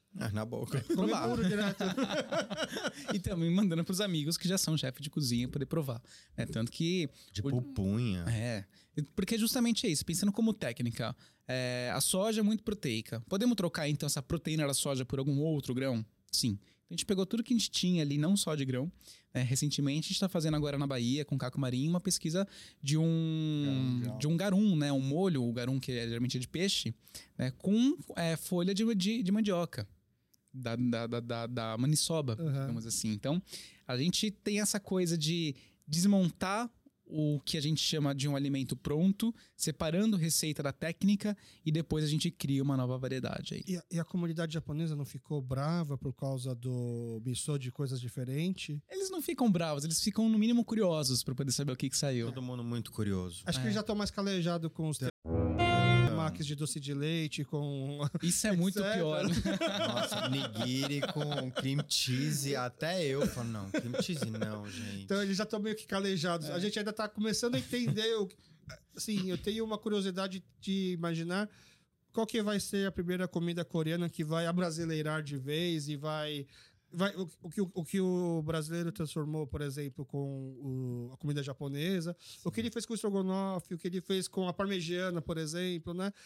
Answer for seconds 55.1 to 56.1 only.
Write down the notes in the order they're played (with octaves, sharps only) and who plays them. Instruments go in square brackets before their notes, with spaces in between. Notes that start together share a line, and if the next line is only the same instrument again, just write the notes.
[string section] E2 G#2
[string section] B1 [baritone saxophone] F4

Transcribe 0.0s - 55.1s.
Ah, na boca. Comer Provar. puro direto. E também mandando pros amigos que já são chefe de cozinha poder provar. né? Tanto que. De o- pupunha. É, porque justamente é isso, pensando como técnica, é, a soja é muito proteica. Podemos trocar então essa proteína da soja por algum outro grão? Sim. A gente pegou tudo que a gente tinha ali, não só de grão. né? recentemente, a gente está fazendo agora na Bahia, com Caco Marinho, uma pesquisa de um, de um garum, né? Um molho, o garum que é geralmente é de peixe, né? com é, folha de, de, de mandioca. Da, da, da, da, da maniçoba, Uhum. digamos assim. Então, a gente tem essa coisa de desmontar o que a gente chama de um alimento pronto, separando receita da técnica e depois a gente cria uma nova variedade aí. E a, e a comunidade japonesa não ficou brava por causa do miso de coisas diferentes? Eles não ficam bravos, eles ficam no mínimo curiosos para poder saber o que, que saiu. Todo mundo muito curioso. Acho que eles já estão mais calejados com os Então.